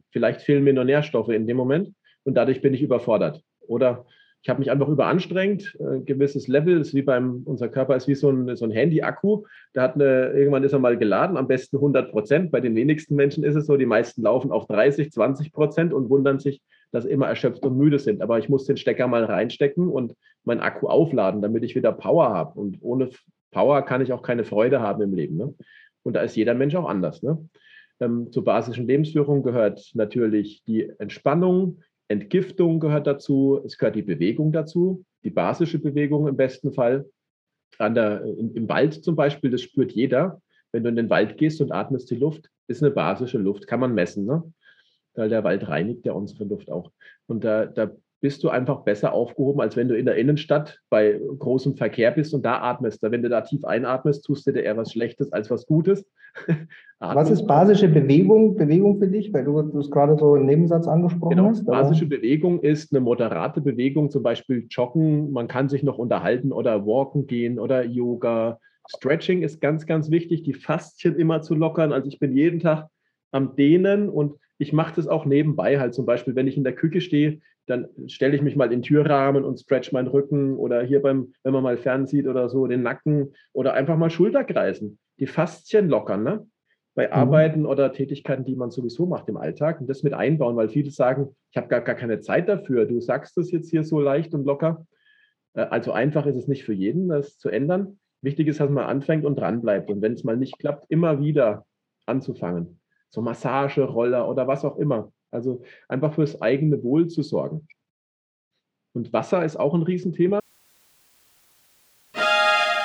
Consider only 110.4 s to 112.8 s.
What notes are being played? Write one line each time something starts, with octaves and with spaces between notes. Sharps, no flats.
D#5 F5 G#5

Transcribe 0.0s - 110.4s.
Vielleicht fehlen mir nur Nährstoffe in dem Moment und dadurch bin ich überfordert. Oder ich habe mich einfach überanstrengt, ein gewisses Level ist wie beim, unser Körper ist wie so ein, so ein Handy-Akku. Da hat eine, irgendwann ist er mal geladen, am besten 100 Prozent. Bei den wenigsten Menschen ist es so, die meisten laufen auf 30, 20 Prozent und wundern sich, dass immer erschöpft und müde sind. Aber ich muss den Stecker mal reinstecken und meinen Akku aufladen, damit ich wieder Power habe. Und ohne Power kann ich auch keine Freude haben im Leben. Ne? Und da ist jeder Mensch auch anders. Ne? Ähm, zur basischen Lebensführung gehört natürlich die Entspannung, Entgiftung gehört dazu, es gehört die Bewegung dazu, die basische Bewegung im besten Fall. An der, im, Im Wald zum Beispiel, das spürt jeder. Wenn du in den Wald gehst und atmest die Luft, ist eine basische Luft, kann man messen. Ne? Weil der Wald reinigt ja unsere Luft auch. Und da, da bist du einfach besser aufgehoben, als wenn du in der Innenstadt bei großem Verkehr bist und da atmest. Wenn du da tief einatmest, tust du dir eher was Schlechtes als was Gutes. was ist basische Bewegung, Bewegung für dich, weil du es gerade so im Nebensatz angesprochen genau. hast? Basische Bewegung ist eine moderate Bewegung, zum Beispiel Joggen, man kann sich noch unterhalten oder walken gehen oder Yoga. Stretching ist ganz, ganz wichtig, die Faszien immer zu lockern. Also ich bin jeden Tag am Dehnen und ich mache das auch nebenbei halt zum Beispiel, wenn ich in der Küche stehe, dann stelle ich mich mal in den Türrahmen und stretch meinen Rücken oder hier beim, wenn man mal fernsieht oder so, den Nacken oder einfach mal Schulterkreisen, die Faszien lockern, ne? Bei mhm. Arbeiten oder Tätigkeiten, die man sowieso macht im Alltag und das mit einbauen, weil viele sagen, ich habe gar, gar keine Zeit dafür. Du sagst das jetzt hier so leicht und locker. Äh, also einfach ist es nicht für jeden, das zu ändern. Wichtig ist, dass man anfängt und dran bleibt. Und wenn es mal nicht klappt, immer wieder anzufangen. So Massageroller oder was auch immer. Also einfach fürs eigene Wohl zu sorgen. Und Wasser ist auch ein Riesenthema.